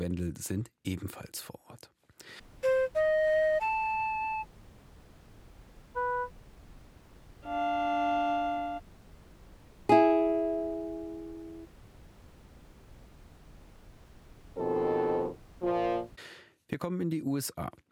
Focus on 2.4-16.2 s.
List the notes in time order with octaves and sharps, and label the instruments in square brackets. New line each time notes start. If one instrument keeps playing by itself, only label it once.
[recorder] C5
D#5
A5
[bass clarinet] B4
[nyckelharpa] D4 F5
[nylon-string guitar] E4 G#4
[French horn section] D#2 B2 F3 C4 A4
A#2 F3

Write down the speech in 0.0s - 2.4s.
Wendel sind ebenfalls vor Ort.